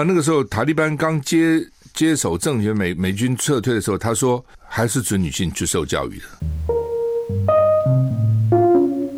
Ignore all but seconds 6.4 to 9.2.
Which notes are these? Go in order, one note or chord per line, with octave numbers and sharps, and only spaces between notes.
D#2
A#4
G2
D#5
C3
A2
F4
C#4